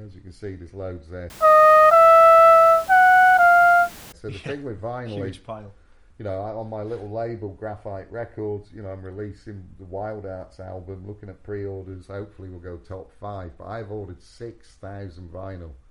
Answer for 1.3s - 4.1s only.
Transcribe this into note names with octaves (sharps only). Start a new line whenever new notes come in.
D#5
E5
F#5
F5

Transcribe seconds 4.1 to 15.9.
So the Yeah, thing with vinyl is, Huge pile. You know, on my little label, Graphite Records, you know, I'm releasing the Wild Hearts album, looking at pre-orders. Hopefully, we'll go top five. But I've ordered six thousand vinyl.